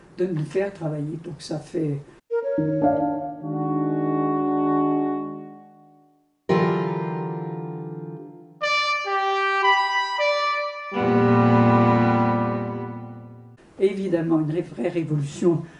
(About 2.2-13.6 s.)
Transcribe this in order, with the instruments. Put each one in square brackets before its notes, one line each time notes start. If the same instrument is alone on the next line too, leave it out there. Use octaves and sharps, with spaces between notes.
[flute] A#4
C#5
[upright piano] D#3
D4 F5
[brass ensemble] D#3 G#3 D4 F#4
[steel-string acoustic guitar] D3 E3 F#3 F4 G4 A#4
[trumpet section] D5
G4
B5
D5
[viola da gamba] F2 A#2 B3 [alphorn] G3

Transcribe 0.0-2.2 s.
de nous faire travailler. Donc, ça fait